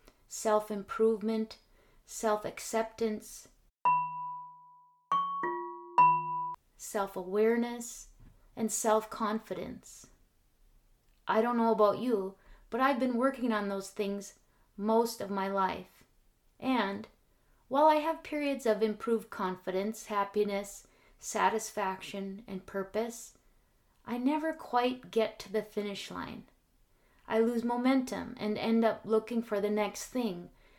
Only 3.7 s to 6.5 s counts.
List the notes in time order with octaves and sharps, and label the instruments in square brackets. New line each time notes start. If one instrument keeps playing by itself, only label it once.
[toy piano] B5
C#6
F4
B5